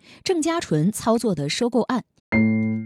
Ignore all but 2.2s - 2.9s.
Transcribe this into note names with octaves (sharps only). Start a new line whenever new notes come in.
A2 C7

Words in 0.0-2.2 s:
郑家纯操作的收购案